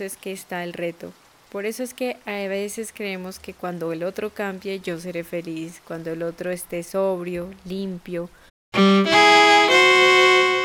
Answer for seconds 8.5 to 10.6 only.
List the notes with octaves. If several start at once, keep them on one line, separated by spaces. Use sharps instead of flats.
G3
E4 G#4
F#4 C5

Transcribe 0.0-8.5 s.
es que está el reto, Por eso es que a veces creemos que cuando el otro cambie yo seré feliz, cuando el otro esté sobrio, limpio,